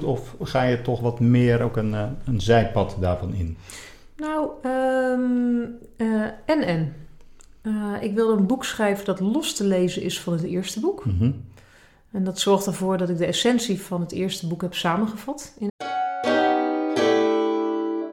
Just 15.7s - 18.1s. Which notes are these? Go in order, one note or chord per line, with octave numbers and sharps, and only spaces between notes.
C#4 F#5
B3 C#4 D#4 G4
A3 D4 E4 G4